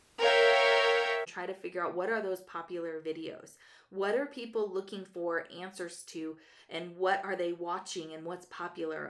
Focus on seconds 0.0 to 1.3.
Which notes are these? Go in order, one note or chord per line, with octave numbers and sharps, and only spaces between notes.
A#4 C#5 E5 F5 G5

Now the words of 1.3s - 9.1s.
try to figure out what are those popular videos? What are people looking for answers to and what are they watching and what's popular